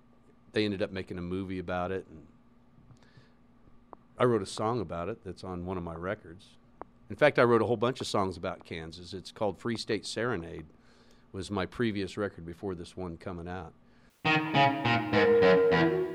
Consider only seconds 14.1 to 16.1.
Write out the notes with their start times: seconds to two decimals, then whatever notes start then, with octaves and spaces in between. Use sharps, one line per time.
14.26 D#3 D#4
14.55 C#3
14.85 A#2
15.13 G#2 B4
15.18 A#4
15.42 F#2
15.72 E2
15.78 E4
15.89 F#4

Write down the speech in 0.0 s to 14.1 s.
they ended up making a movie about it. And I wrote a song about it that's on one of my records. In fact, I wrote a whole bunch of songs about Kansas. It's called Free State Serenade. Was my previous record before this one coming out.